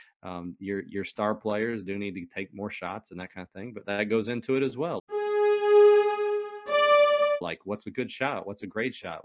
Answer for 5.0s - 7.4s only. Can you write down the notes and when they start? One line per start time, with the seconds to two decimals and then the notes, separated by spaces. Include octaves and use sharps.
5.13 G#4
6.69 D5